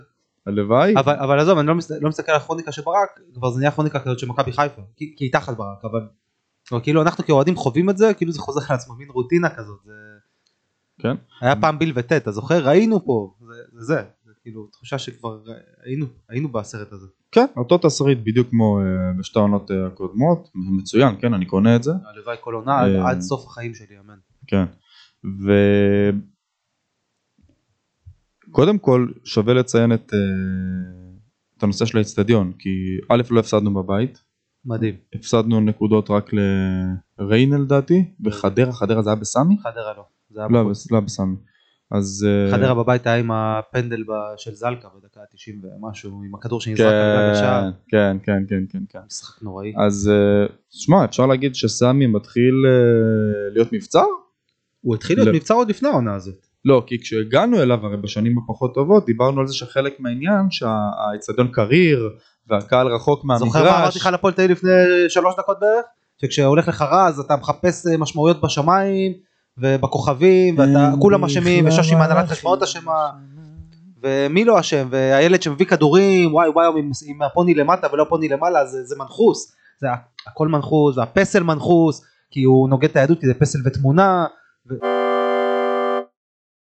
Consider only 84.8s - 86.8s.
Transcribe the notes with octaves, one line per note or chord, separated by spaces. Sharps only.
B3 G4 D5 F5 C6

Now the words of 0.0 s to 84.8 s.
הלוואי. אבל אבל עזוב, אני לא מס- לא מסתכל על הכרוניקה של ברק, כבר זה נהיה כרוניקה כזאת של מכבי חיפה, כי כי היא תחת ברק, אבל אבל כאילו אנחנו כאוהדים חווים את זה, כאילו זה חוזר על עצמו, מין רוטינה כזאת. זה- כן. היה פעם ביל וטט, אתה זוכר? ראינו פה, זה זה, זה, זה כאילו תחושה שכבר היינו, היינו בסרט הזה. כן, אותו תסריט בדיוק כמו אה, בשתי העונות אה, הקודמות, מצוין, כן, אני קונה את זה. הלוואי כל עונה עד- אה. עד סוף החיים שלי, אמן. כן. וקודם כל שווה לציין את, אה, את הנושא של האצטדיון, כי א' לא הפסדנו בבית, מדהים. הפסדנו נקודות רק לריינה לדעתי, בחדרה, חדרה זה היה בסמי? חדרה לא. זה היה לא. בס- לא בסמי. אז אה, חדרה בבית היה עם הפנדל של זלקה בדקה ה-90 ומשהו, עם הכדור שנזרק על יד השער. כן, כן, כן, כן, כן. משחק נוראי. אז אה, שמע, אפשר להגיד שסמי מתחיל להיות מבצר? הוא התחיל להיות לא. מבצע עוד לפני העונה הזאת. לא, כי כשהגענו אליו הרי בשנים הפחות טובות דיברנו על זה שחלק מהעניין שהאיצטדיון קריר והקהל רחוק מהמגרש. זוכר מה אמרתי לך על הפועל תל לפני שלוש דקות בערך? שכשהולך לך רע אז אתה מחפש אה, משמעויות בשמיים ובכוכבים ואתה כולם אשמים ושושי מהנהלת חשבונות אשמה ומי לא אשם והילד שמביא כדורים וואי וואי עם, הפוני למטה ולא פוני למעלה זה, זה מנחוס זה הכל מנחוס והפסל מנחוס כי הוא נוגד את היהדות כי זה פסל ותמונה.